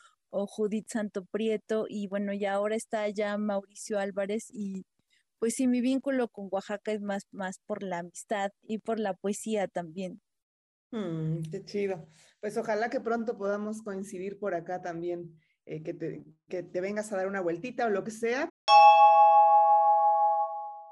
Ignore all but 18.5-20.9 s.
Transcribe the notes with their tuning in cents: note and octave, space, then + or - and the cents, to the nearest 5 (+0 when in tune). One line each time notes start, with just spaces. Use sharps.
E5 -5 G#5 +0 C#6 +0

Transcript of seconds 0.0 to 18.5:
o Judith Santo Prieto y bueno, ya ahora está ya Mauricio Álvarez y pues sí, mi vínculo con Oaxaca es más, más por la amistad y por la poesía también. Mm, qué chido. Pues ojalá que pronto podamos coincidir por acá también, eh, que, te, que, te, vengas a dar una vueltita o lo que sea